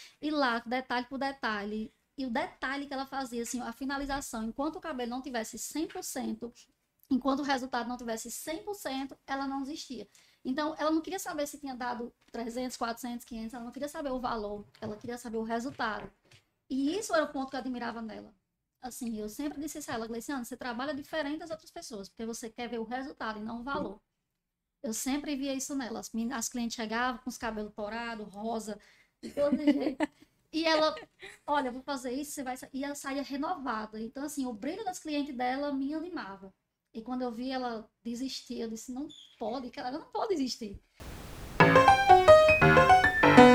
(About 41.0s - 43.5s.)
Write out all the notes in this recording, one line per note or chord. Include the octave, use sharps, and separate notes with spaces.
A1
C5
G5
F#4
D#5
D#7
D#2
C5
F#5
A6
G1
B3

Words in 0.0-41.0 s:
E lá, detalhe por detalhe. E o detalhe que ela fazia, assim, a finalização, enquanto o cabelo não tivesse 100%, enquanto o resultado não tivesse 100%, ela não existia. Então, ela não queria saber se tinha dado 300, 400, 500, ela não queria saber o valor, ela queria saber o resultado. E isso era o ponto que eu admirava nela. Assim, eu sempre disse isso a ela, Gleiciana, você trabalha diferente das outras pessoas, porque você quer ver o resultado e não o valor. Eu sempre via isso nela. As, as clientes chegavam com os cabelos torados, rosa, de todo jeito. E ela, olha, vou fazer isso, você vai. E ela saía renovada. Então, assim, o brilho das clientes dela me animava. E quando eu vi ela desistir, eu disse, não pode, ela não pode desistir.